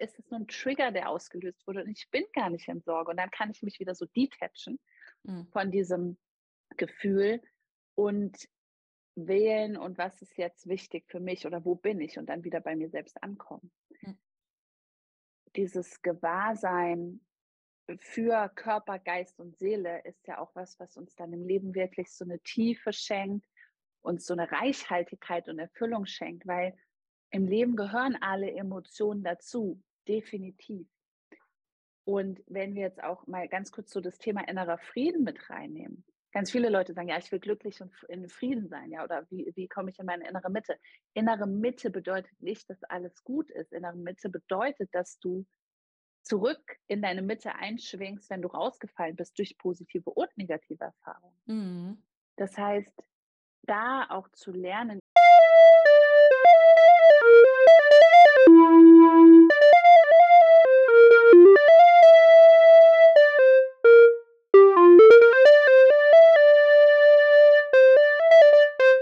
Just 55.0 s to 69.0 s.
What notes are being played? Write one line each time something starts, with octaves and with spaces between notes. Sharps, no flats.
F5
E5
D5
C5
F5
E5
E5
F5
E5
D5
A#4
C5
E5
D5
D5
E5
F5
D5
C5
E4
D5
D5
F5
F5
E5
D5
E5
F5
E5
C5
A#4
A#4
F4
G4
D5
E5
F5
E5
D5
C5
A#4
G4
F4
A4
A#4
A#4
C5
D5
C5
D5
E5
D5
C5
D5
E5
E5
D5
D5
C5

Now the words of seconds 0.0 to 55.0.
ist es nur ein Trigger, der ausgelöst wurde und ich bin gar nicht in Sorge? Und dann kann ich mich wieder so detachen mhm. von diesem Gefühl und wählen und was ist jetzt wichtig für mich oder wo bin ich und dann wieder bei mir selbst ankommen. Mhm. Dieses Gewahrsein für Körper, Geist und Seele ist ja auch was, was uns dann im Leben wirklich so eine Tiefe schenkt und so eine Reichhaltigkeit und Erfüllung schenkt, weil im Leben gehören alle Emotionen dazu, definitiv. Und wenn wir jetzt auch mal ganz kurz so das Thema innerer Frieden mit reinnehmen, ganz viele Leute sagen, ja, ich will glücklich und in Frieden sein, ja, oder wie, wie komme ich in meine innere Mitte? Innere Mitte bedeutet nicht, dass alles gut ist. Innere Mitte bedeutet, dass du zurück in deine Mitte einschwingst, wenn du rausgefallen bist durch positive und negative Erfahrungen. Mhm. Das heißt, da auch zu lernen